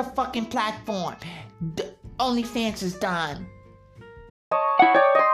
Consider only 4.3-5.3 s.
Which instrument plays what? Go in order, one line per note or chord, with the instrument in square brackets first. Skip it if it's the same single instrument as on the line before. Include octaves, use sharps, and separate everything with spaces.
[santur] C#5 D#5 A5
[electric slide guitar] E4 F#5
[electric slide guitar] C#5 [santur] D5 G5
[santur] D#5 C6